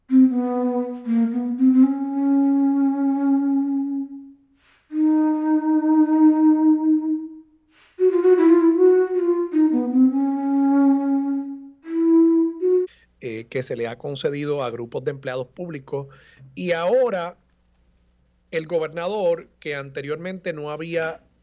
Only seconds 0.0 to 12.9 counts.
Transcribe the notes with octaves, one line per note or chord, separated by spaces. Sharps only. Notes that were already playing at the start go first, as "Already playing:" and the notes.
C4
B3
A#3
B3
C4
C4
C#4
D#4
F#4
F4
F#4
E4
F4
E4
F#4
F#4
F4
D#4
B3
C4
C#4
E4
F#4